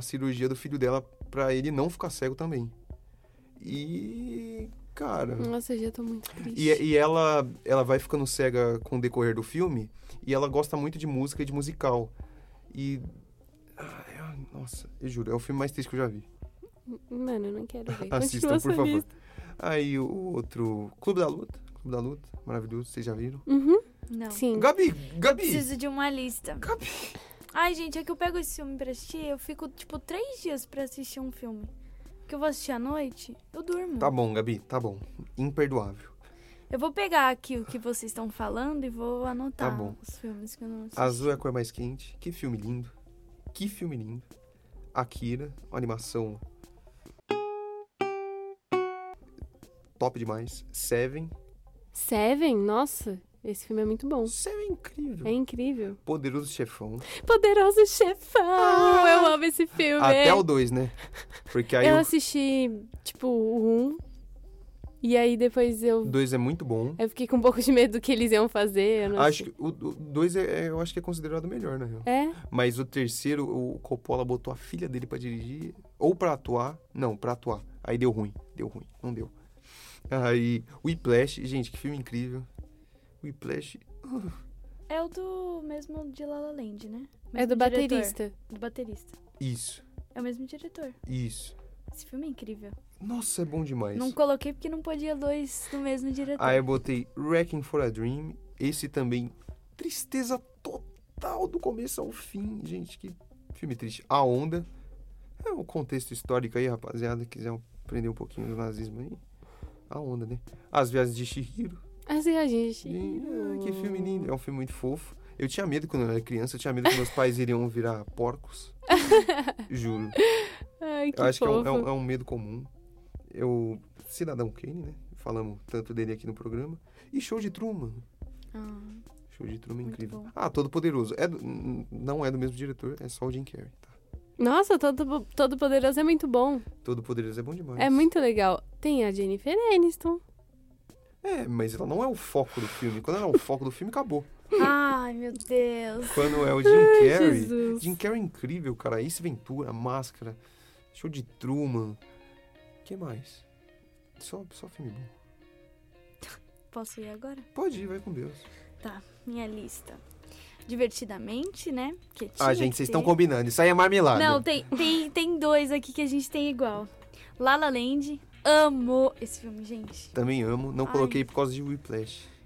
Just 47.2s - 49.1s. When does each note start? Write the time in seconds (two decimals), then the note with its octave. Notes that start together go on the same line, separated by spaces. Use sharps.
47.31 G#4
48.01 G4
48.73 F#4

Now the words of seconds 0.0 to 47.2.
cirurgia do filho dela pra ele não ficar cego também. E. Cara. Nossa, eu já tô muito triste. E, e ela, ela vai ficando cega com o decorrer do filme, e ela gosta muito de música e de musical. E. nossa, eu juro, é o filme mais triste que eu já vi. Mano, eu não quero ver. Assistam, por favor. Aí o outro. Clube da Luta. Clube da Luta, maravilhoso, vocês já viram? Uhum, Não. sim. Gabi! Gabi! Preciso de uma lista. Gabi! Ai, gente, é que eu pego esse filme pra assistir, eu fico, tipo, três dias pra assistir um filme. Que eu vou assistir à noite, eu durmo. Tá bom, Gabi, tá bom. Imperdoável. Eu vou pegar aqui o que vocês estão falando e vou anotar Tá bom. os filmes que eu não assisti. Azul é a cor mais quente. Que filme lindo. Que filme lindo. Akira, uma animação